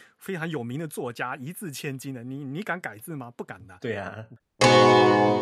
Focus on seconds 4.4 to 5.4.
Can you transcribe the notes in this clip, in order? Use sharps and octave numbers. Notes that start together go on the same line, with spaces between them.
G#2 B2 B3 F#4 G#4 C5 G#5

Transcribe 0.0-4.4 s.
非常有名的作家，一字千金的，你你敢改字吗？不敢的，对啊，